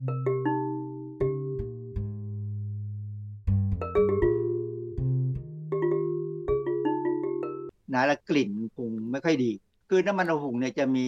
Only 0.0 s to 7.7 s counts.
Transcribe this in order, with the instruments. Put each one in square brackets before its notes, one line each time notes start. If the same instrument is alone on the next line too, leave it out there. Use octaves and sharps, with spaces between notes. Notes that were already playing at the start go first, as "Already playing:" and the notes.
Already playing: [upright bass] C3
[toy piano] A#4
G4
D#4
[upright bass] C#3 [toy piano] G4
[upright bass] A#2
G#2
G2
F2
[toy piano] A#4
[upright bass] G2 [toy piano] G#4
[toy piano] G4
[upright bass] A#2 [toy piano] F4
[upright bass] C3
D#3
[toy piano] G4
F4
G4
[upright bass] C#3 [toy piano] G#4
[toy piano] F4
D#4
F4
G4
A#4